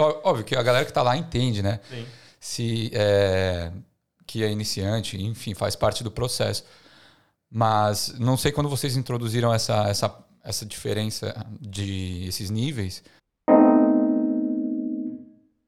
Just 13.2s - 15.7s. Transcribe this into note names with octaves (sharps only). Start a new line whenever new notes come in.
A3 B3 C4 D#4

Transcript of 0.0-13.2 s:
Óbvio que a galera que tá lá entende, né? Sim. se é, que é iniciante, enfim, faz parte do processo. Mas não sei quando vocês introduziram essa, essa, essa diferença de esses níveis,